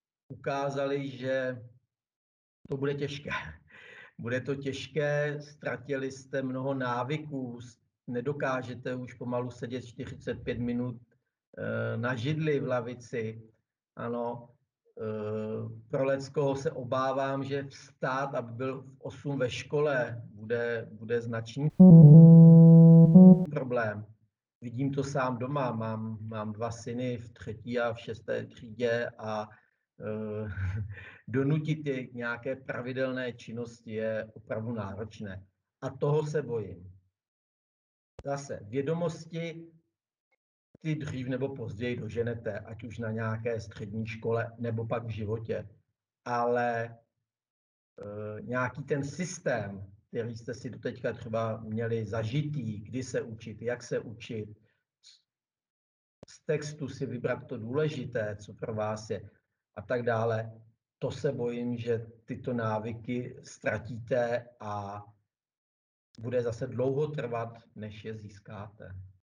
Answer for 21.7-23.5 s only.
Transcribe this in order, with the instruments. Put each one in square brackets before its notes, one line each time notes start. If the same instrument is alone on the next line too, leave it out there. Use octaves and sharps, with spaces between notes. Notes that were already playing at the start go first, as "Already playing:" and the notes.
[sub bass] F#3
E3
D3
E3
F#3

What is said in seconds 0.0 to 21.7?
ukázali, že to bude těžké. Bude to těžké, ztratili jste mnoho návyků, nedokážete už pomalu sedět 45 minut eh, na židli v lavici. Ano, pro Leckoho se obávám, že vstát, aby byl v 8 ve škole, bude, bude značný